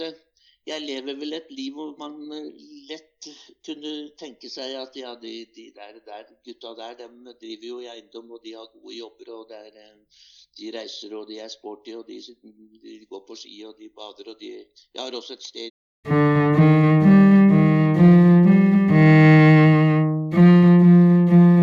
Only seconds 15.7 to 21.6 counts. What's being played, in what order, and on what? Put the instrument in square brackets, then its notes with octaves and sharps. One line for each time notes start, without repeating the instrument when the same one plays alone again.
[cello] D3
D#3
G3
D#3
F3
G3
D#3
F3
F3
F3